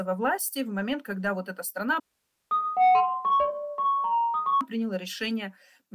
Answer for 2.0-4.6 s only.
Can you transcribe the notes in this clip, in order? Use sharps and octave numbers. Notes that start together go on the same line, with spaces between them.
D#6
F#5
C6
C#6
D5
C#6
A#5
D#6
C#6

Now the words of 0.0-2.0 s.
во власти в момент, когда вот эта страна